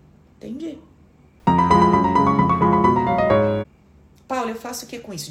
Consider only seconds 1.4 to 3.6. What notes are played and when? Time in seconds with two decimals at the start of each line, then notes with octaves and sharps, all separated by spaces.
1.47 F2 A#5
1.58 B5
1.70 G#3 B5
1.75 F3
1.82 B5
1.93 F#2 B5
2.04 A#5
2.15 C#3 B5
2.19 G#3
2.27 C#6
2.39 F2 B5
2.49 C#6
2.61 F3 G#3 B5
2.73 B5
2.84 B2 B5
2.96 A#5
3.07 F#3 F5
3.18 D#5
3.30 G#2 C#5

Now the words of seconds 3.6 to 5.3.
Paulo, eu faço o que com isso?